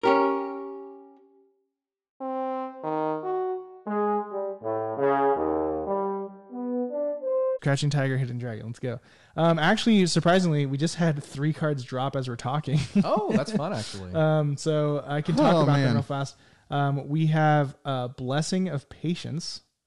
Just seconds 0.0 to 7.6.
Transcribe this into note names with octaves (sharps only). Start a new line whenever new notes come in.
C#4 G4 A#4
C4
D#3
F#4
G#3
G3
A2
C#3
D#2
G3
B3
D4
C5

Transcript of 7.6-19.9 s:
Crouching Tiger, Hidden Dragon. Let's go. Um, actually, surprisingly, we just had three cards drop as we're talking. Oh, that's fun actually. um, so I can talk Oh, about them man. real fast. Um, we have uh, Blessing of Patience.